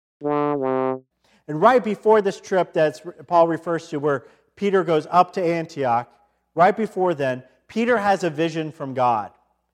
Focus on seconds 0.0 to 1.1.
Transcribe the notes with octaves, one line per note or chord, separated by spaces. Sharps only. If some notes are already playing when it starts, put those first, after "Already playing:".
D3
C3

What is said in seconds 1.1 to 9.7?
And right before this trip that Paul refers to, where Peter goes up to Antioch, right before then, Peter has a vision from God.